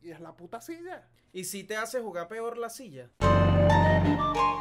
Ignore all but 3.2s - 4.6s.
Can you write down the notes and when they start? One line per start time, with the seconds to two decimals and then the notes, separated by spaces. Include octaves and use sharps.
3.21 F#1 F#2 E3 A4 C5 D5 D#5
3.70 A5 A#5
3.82 D#5
4.04 D4
4.19 D6
4.35 A#4 C#5 G#5 C6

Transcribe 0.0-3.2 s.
Y es la puta silla. Y si te hace jugar peor la silla.